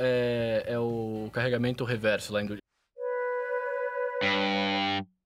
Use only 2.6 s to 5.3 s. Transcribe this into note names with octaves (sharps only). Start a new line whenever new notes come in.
B4 C#5
G2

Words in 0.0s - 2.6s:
é, é, o carregamento reverso lá.